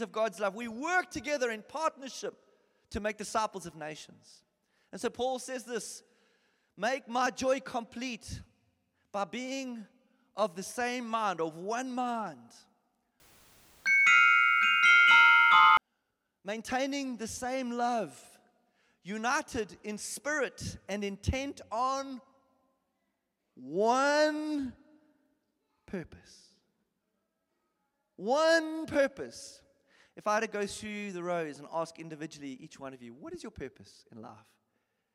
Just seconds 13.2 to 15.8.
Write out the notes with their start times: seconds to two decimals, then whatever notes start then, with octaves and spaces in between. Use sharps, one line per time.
13.86 G6 C#7
14.07 E6 F6 B6 C7 D#7 F7
14.61 G6 D#7 F7
14.83 F6 C7 C#7 E7 G7
15.08 A#5 E6 F6 C7 D#7 F#7
15.51 A5 C6 D#6 E6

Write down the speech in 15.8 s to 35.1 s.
maintaining the same love, united in spirit and intent on one purpose. One purpose. If I had to go through the rows and ask individually each one of you, what is your purpose in life?